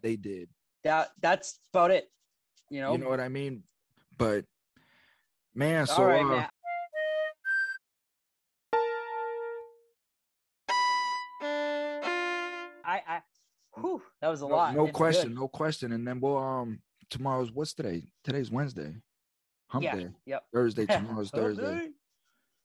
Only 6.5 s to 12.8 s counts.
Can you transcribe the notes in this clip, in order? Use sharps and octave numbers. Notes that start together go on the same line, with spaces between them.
F5
D#5
G6
A#4 A5
B5
D4
F4